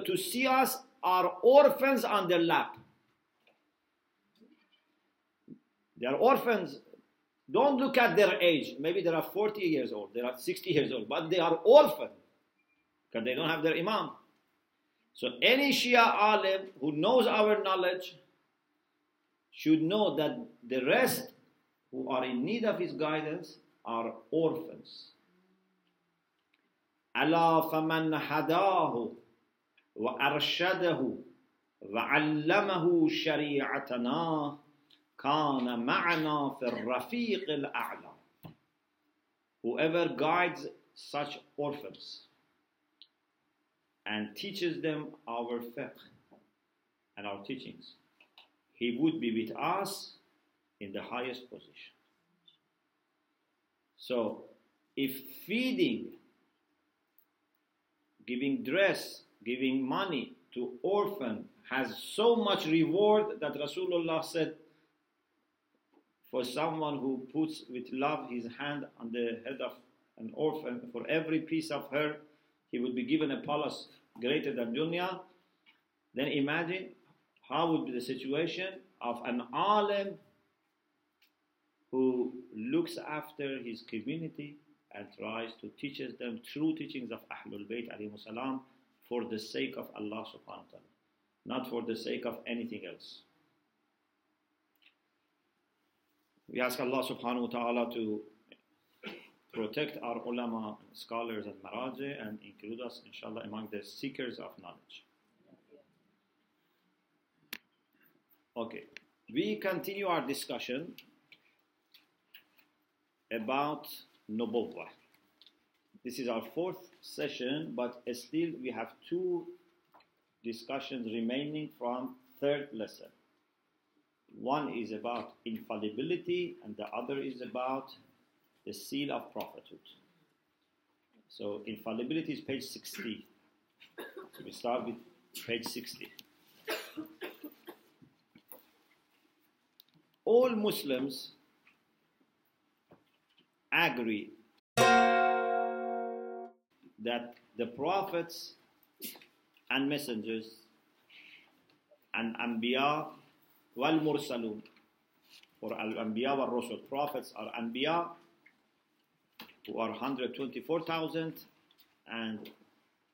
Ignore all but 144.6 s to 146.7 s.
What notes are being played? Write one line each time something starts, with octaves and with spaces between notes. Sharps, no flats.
A#3 F#4 C5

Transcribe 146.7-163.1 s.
that the prophets and messengers and Anbiya wal Mursalun or Al Anbiya wal Rusul. Prophets are Anbiya who are 124,000 and